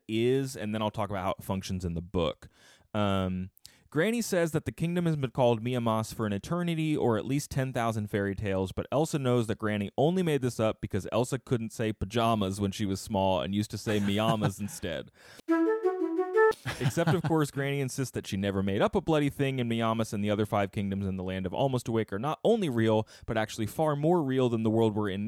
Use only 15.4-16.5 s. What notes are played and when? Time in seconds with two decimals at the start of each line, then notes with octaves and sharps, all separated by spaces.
15.49 E4
15.66 A4
15.84 F#4
16.00 E4
16.17 F#4
16.34 A4